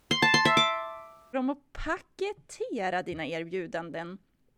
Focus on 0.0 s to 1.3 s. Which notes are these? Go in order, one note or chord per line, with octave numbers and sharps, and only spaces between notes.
C6
A5
C6
E5
D6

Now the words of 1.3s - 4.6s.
om att paketera dina erbjudanden